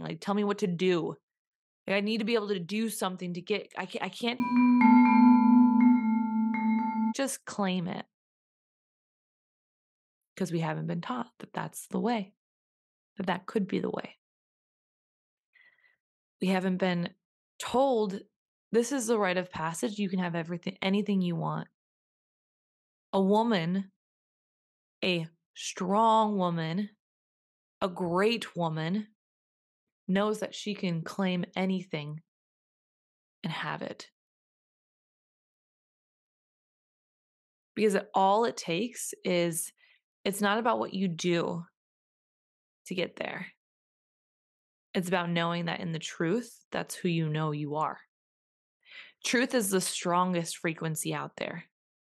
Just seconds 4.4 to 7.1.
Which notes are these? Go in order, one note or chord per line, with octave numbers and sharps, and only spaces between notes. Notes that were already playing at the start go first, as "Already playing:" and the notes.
Already playing: B3
B3
A3
B3
A3
A3
A3